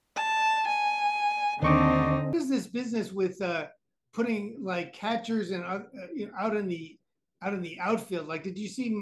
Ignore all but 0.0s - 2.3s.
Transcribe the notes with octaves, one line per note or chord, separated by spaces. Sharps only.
A5
G#5
D#2 D3 C4 D#4 C#6 D6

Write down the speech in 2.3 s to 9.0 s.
is this business with uh putting like catchers and uh, you know, out in the out in the outfield? Like, did you see